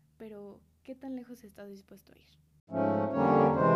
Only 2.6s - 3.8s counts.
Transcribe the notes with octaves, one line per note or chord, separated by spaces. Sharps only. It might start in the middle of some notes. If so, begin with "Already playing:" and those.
G#2 F3 A3 C#4
F2 D3 G3 A#3 C#4 C#5
C3 E3 G#3 C5